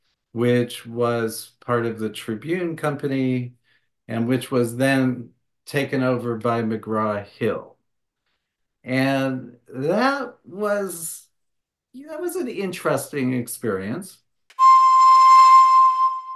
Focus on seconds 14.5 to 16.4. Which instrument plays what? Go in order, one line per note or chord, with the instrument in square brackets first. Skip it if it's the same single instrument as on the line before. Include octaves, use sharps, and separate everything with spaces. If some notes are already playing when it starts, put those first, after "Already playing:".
[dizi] C6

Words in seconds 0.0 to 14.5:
which was part of the Tribune Company and which was then taken over by McGraw-Hill. And that was that was an interesting experience.